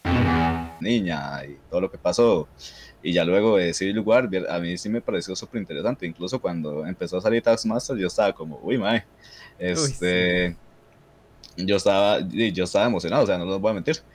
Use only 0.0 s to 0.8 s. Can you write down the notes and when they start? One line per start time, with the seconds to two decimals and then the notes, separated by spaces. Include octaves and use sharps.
0.06 F2
0.12 B2
0.19 G2
0.25 E2